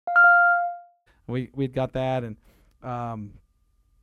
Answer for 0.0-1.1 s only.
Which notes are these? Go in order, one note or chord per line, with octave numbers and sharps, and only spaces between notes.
F5
F6
F5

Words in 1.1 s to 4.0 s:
we we'd got that, and um,